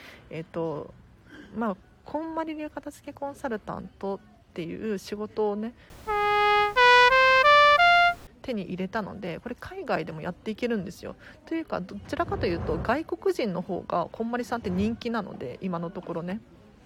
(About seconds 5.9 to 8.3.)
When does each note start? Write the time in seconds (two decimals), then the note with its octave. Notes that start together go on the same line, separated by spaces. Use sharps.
6.10 G#4
6.77 B4
7.11 C5
7.44 D5
7.79 F5